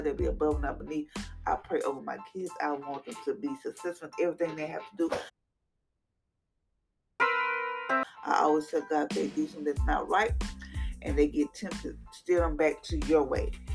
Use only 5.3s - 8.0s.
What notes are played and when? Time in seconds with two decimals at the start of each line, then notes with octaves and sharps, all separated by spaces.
7.20 A#4 B4 C6 E6
7.89 C4 E5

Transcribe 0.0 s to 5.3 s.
They'll be above and not beneath. I pray over my kids. I want them to be successful in everything they have to do.